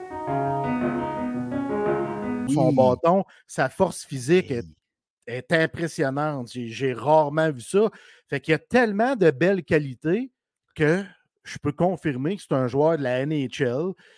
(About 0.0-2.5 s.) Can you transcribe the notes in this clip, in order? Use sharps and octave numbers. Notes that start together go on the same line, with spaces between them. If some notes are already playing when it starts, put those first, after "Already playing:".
Already playing: F#4
D#4
C#3
D#4
B3
C#2
D#4
B3
B2
C#4
G#3
C#2
G#2
B3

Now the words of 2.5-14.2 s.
oui. son bâton, sa force physique est, est impressionnante. J'ai- J'ai rarement vu ça. Fait qu'il y a tellement de belles qualités que je peux confirmer que c'est un joueur de la NHL